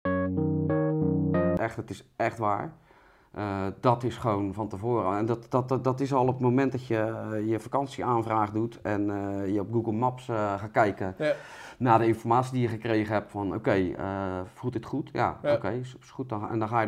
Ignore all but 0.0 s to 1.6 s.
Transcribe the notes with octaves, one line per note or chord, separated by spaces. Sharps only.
F#2 C#5
D#3
D#3 C#5
F#2
F3 D#5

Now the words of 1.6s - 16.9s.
echt, het is echt waar. Eh, dat is gewoon van tevoren. En dat, dat, dat, dat is al op het moment dat je je vakantieaanvraag doet en je op Google Maps gaat kijken Ja, naar de informatie die je gekregen hebt van oké, eh, voelt dit goed? Ja, oké, is, is goed. Dan, en dan ga je